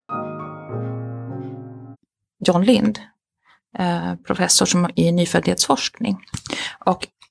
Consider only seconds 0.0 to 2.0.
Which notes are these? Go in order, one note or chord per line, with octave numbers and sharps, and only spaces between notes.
G#2 D#3 F#3 A#3 D#6
C#6
A#2 G#3 C4
C#3 F#3 C4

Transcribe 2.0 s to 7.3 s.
John Lind, eh, professor som i nyföddhetsforskning. Och